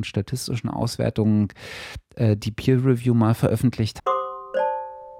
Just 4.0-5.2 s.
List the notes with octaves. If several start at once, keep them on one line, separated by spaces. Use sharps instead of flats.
G4 C5 F#5 C6 D6 D#6
C5 D5 A5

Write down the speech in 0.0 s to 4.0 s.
statistischen Auswertung äh, die Peer Review mal veröffentlicht